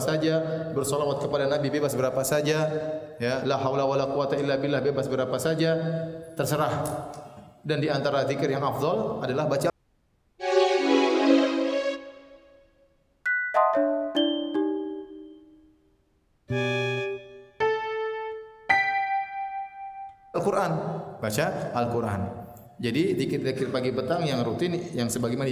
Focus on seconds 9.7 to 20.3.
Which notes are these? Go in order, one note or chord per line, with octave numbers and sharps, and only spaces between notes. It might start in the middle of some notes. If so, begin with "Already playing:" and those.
F#4 G4 C#5 F#5 G#5
C#4 E4 F#4 G#4 B4 G#5
C#4 E4 C5 D#5
C#5
F#6 B6
D#5 E5 F#5 A5 C6 D#6
D4 C#5 E5
D4 E4 D5 G7
D#4 G4
B2 G4 D5 G#5
A4
G5 B6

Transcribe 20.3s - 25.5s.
Al-Qur'an. Baca Al-Qur'an. Jadi zikir-zikir pagi petang yang rutin yang sebagaimana